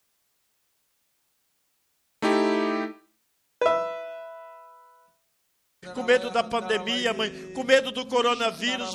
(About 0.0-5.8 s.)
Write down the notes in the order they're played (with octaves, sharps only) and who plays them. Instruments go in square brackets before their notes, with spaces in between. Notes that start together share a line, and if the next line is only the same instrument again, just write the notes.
[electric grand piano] A3 D#4 E4 G4
[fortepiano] B4 E5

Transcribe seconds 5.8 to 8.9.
com medo da pandemia, mãe, com medo do coronavírus.